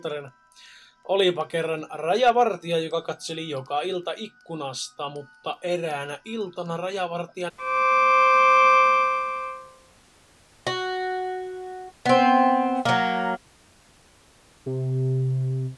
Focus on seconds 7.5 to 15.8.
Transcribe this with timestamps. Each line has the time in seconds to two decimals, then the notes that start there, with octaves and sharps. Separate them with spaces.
7.63 C5 D6
10.67 F#4
12.05 B3 C4
12.85 F#3 A#3
14.66 C3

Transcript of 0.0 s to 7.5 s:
tarina. Olipa kerran rajavartija, joka katseli joka ilta ikkunasta, mutta eräänä iltana rajavartija